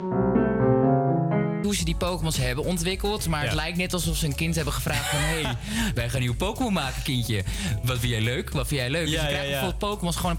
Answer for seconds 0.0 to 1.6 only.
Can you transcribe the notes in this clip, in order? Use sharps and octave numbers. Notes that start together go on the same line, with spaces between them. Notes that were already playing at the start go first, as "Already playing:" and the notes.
Already playing: F#3
C2
A3
C3
C#3
E3
G#3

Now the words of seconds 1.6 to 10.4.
hoe ze die Pokémons hebben ontwikkeld, maar het lijkt net alsof ze een kind hebben gevraagd van... Hé, hey, wij gaan nieuwe Pokémon maken, kindje. Wat vind jij leuk? Wat vind jij leuk? Dus je krijgt bijvoorbeeld Pokémons gewoon een